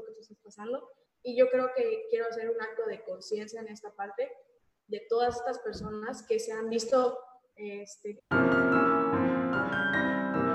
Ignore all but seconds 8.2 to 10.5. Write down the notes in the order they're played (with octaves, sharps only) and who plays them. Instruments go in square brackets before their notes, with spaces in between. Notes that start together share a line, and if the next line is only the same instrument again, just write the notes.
[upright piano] C3 F3 A#3 C#4 F6
F6
E3 A#3 C#4 E6
A#2 F3 C4
C#3 G3 C#4 F6
G6
E3 G3 C4 A#6
C3 E3 A#3 E6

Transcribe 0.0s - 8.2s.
que tú estés pasando. Y yo creo que quiero hacer un acto de conciencia en esta parte de todas estas personas que se han visto este,